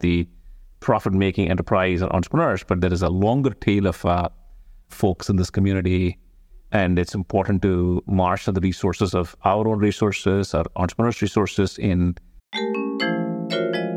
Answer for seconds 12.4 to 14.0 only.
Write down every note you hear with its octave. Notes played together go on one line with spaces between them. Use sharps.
G#3 A3 G4 A#4
C#4
E3 F3 A3 E4 C5
F4 F#4 A#4 C5 C#5 E5
F3 G#3 D#5